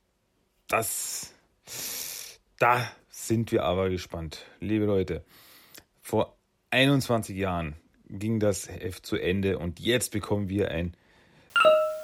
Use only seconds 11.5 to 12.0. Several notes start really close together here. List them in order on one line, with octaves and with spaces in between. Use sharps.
F6 E6 D#5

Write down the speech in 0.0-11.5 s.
das, da sind wir aber gespannt, liebe Leute. Vor 21 Jahren ging das Heft zu Ende und jetzt bekommen wir ein,